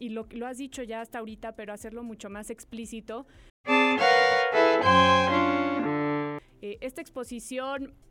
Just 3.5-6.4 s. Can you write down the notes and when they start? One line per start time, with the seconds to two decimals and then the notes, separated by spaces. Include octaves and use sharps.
3.66 C4 G#4 D5 A5
3.98 A#4 B4 C#5 F5 F#5
4.52 E4 G#4 A4 B4 E5
4.82 F#2 C5 G5 G#5 C6
5.31 C#4 D4 F4
5.83 D3